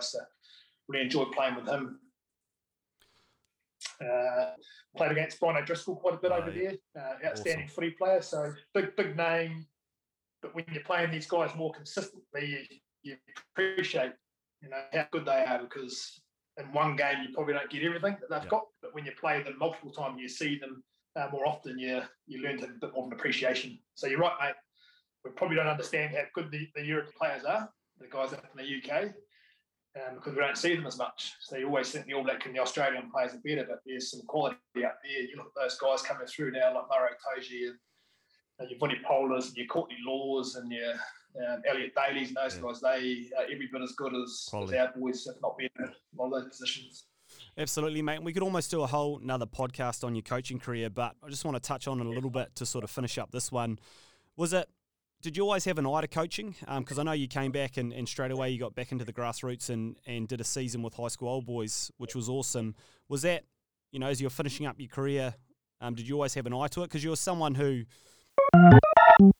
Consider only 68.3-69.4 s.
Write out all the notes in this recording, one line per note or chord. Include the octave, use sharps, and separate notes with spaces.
C#5
F3 F5
A#2 C4 G#4 F#5 A5
D#5
E5 F5 A5 A#5
G3